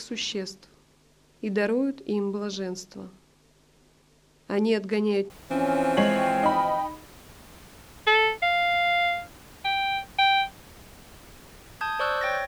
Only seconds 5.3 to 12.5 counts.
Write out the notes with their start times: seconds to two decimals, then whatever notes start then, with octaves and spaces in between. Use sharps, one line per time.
5.51 E3 F3 C4 C#4
5.97 G#3 C#5 F#7
6.16 G5
6.43 D#4 B5
8.07 A4
8.42 F5
9.65 G5
10.18 G5
11.81 A5 D#6 G6 G#6
11.99 C5 D5 C#6 E6 F#6 G6
12.21 C#5 G5 A6 A#6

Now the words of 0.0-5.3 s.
существ и даруют им блаженство. Они отгоняют